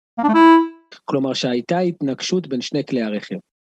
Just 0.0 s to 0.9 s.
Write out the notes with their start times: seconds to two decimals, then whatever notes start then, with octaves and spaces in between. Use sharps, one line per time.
0.18 A#3
0.23 D4
0.29 A3
0.34 E4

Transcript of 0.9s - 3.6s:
כלומר שהייתה התנגשות בין שני כלי הרכב.